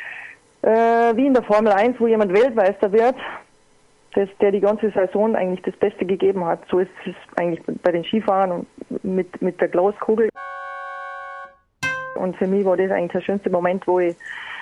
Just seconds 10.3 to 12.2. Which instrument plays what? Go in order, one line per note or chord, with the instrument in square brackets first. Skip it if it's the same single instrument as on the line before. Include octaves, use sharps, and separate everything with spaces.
[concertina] C#5 F#5 G5
[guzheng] C5